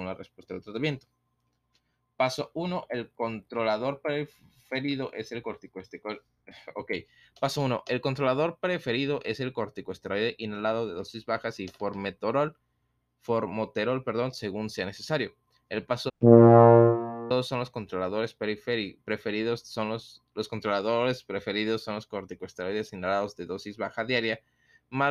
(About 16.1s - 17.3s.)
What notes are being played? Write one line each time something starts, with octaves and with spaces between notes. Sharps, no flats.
A#2